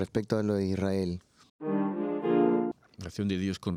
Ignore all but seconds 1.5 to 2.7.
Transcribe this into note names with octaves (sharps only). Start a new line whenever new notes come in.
D#3 G3 D4
F3 G#3 D4
D3 F3 A#3 D4 F4 G#4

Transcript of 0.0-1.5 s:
respecto a lo de Israel.